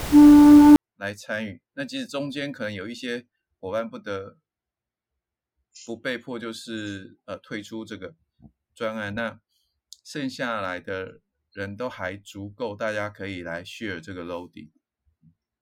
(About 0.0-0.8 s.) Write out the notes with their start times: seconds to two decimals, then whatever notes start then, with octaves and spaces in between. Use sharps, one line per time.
0.12 D4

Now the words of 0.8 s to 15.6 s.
来参与，那即使中间可能有一些。伙伴不得不被迫就是呃退出这个专案，那剩下来的 人都还足够，大家可以来 share 这个 loading。